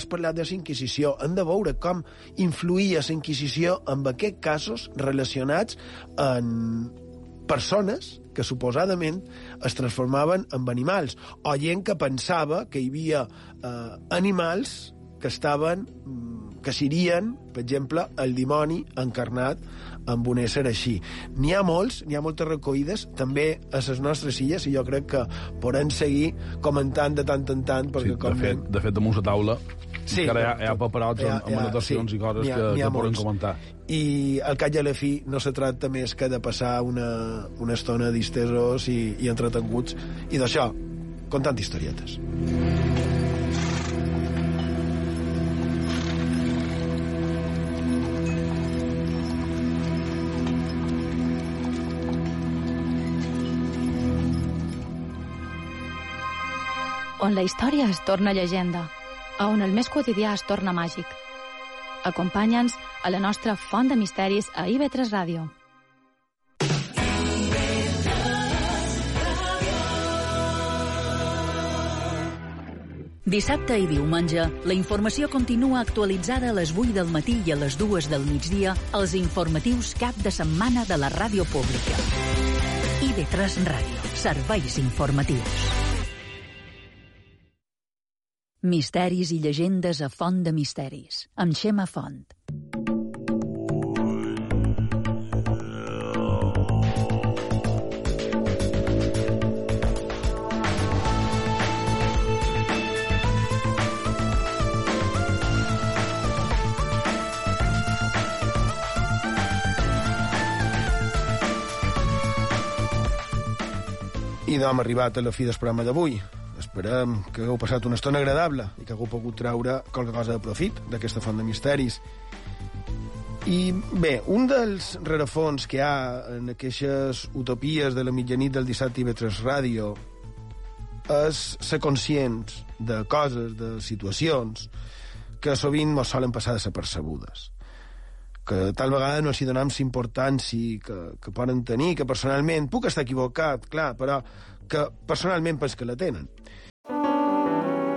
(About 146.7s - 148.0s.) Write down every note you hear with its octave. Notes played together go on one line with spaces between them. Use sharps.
B3 D4
C#4
B3
G3
E3
G3
F#3 C#4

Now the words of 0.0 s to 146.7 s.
has parlat de la Inquisició. Hem de veure com influïa la Inquisició en aquests casos relacionats en persones que suposadament es transformaven en animals, o gent que pensava que hi havia eh, animals que estaven mm, que serien, per exemple, el dimoni encarnat amb un ésser així. N'hi ha molts, n'hi ha moltes recollides, també a les nostres illes, i jo crec que podem seguir comentant de tant en tant, perquè Sí, de, com fet, anem- de fet, damunt la taula Sí, encara hi ha, hi ha paperots hi ha- amb, amb anotacions sí, i coses ha- que, que poden comentar. I al cap i a la fi no se tracta més que de passar una, una estona distesos i, i entretenguts, i d'això, contant historietes. on la història es torna llegenda, a on el més quotidià es torna màgic. Acompanya'ns a la nostra font de misteris a IB3 Ràdio. Dissabte i diumenge, la informació continua actualitzada a les 8 del matí i a les 2 del migdia als informatius cap de setmana de la ràdio pública. IB3 Ràdio. Serveis informatius. Misteris i llegendes a Font de Misteris, amb Xema Font. I no hem arribat a la fi del programa d'avui. Esperem que hagueu passat una estona agradable i que hagueu pogut treure qualque cosa de profit d'aquesta font de misteris. I bé, un dels rerefons que hi ha en aquestes utopies de la mitjanit del dissabte i vetres ràdio és ser conscients de coses, de situacions que sovint mos solen passar desapercebudes que tal vegada no els hi donem la importància que, que poden tenir, que personalment puc estar equivocat, clar, però que personalment pens que la tenen.